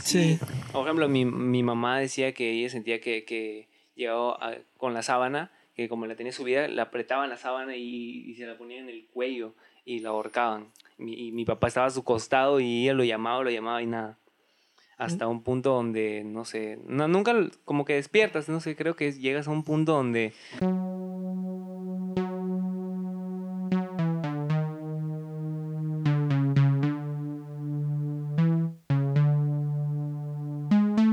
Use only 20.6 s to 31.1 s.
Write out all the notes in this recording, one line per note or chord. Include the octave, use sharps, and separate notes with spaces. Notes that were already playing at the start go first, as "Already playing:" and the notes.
F#3
F#3
F#3
E3
D3
D#3
D3
C#3
C#3
D3
E3
C#3
D3
G#3
A3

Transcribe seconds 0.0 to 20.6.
Sí. Por ejemplo, mi, mi mamá decía que ella sentía que, que llegaba a- con la sábana, que como la tenía subida, la apretaban la sábana y, y se la ponían en el cuello y la ahorcaban. Mi- y mi papá estaba a su costado y ella lo llamaba, lo llamaba y nada. Hasta un punto donde, no sé, no, nunca como que despiertas, no sé, creo que llegas a un punto donde